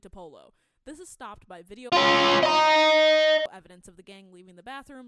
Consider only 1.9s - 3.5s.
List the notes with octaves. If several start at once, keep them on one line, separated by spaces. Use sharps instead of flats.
C#4 F4
D#5 A#5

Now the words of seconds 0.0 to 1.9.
to Polo. This is stopped by video